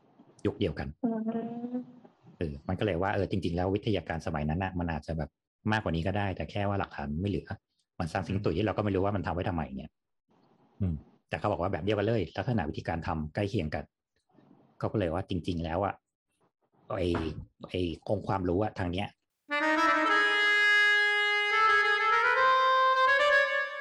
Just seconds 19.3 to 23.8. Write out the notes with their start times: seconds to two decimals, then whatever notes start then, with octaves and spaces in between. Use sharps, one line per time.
19.51 D4
19.61 D#4
19.77 E4
19.87 D4
19.93 D#4
20.05 A4
20.09 G#4
21.52 A4
21.68 G#4
21.83 G#4
21.99 A4
22.12 A#4
22.23 B4
22.36 C5
22.95 C5
23.07 C#5
23.19 D5
23.31 C#5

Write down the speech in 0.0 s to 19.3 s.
ยุคเดียวกันอืมเออมันก็เลยว่าเออจริง ๆ แล้ววิทยาการสมัยนั้นน่ะมันอาจจะแบบมากกว่านี้ก็ได้ แต่แค่ว่าหลักฐานไม่เหลือมันซันซิงตุยที่เราก็ไม่รู้ว่ามันทำไว้ทำไมเนี่ยอืมแต่เขาบอกว่าแบบเดียวกันเลยลักษณะวิธีการทำใกล้เคียงกันเขาก็เลยว่าจริง ๆ แล้วอะไอไอองค์ความรู้อะทางเนี้ย